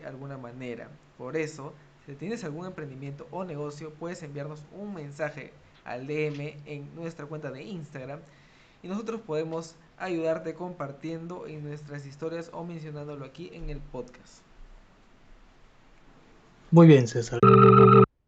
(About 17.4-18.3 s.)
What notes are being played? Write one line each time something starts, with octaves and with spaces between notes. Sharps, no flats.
B2 G3 G4 A4 D#6 E6